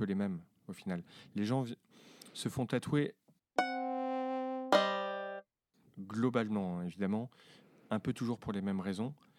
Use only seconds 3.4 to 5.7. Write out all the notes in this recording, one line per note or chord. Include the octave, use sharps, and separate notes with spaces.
C4 F#5
G3 C5 D#5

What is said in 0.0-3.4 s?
les mêmes au final. Les gens se font tatouer